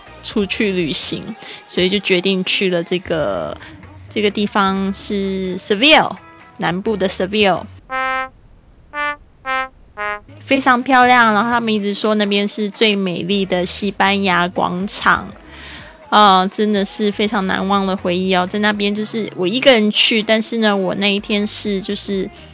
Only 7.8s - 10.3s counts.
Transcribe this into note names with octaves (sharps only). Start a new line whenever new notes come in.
C4
D4
C4
G#3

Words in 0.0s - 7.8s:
出去旅行，所以就决定去了这个 这个地方是 Seville 南部的 Seville。